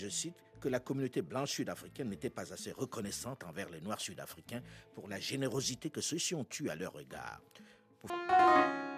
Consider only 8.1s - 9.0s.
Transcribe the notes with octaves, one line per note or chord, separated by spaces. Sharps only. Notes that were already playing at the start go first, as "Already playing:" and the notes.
Already playing: F4
F#4
F4
D#4
C#4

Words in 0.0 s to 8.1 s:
je cite, que la communauté blanche sud-africaine n'était pas assez reconnaissante envers les Noirs sud-africains pour la générosité que ceux-ci ont eue à leur regard. Pour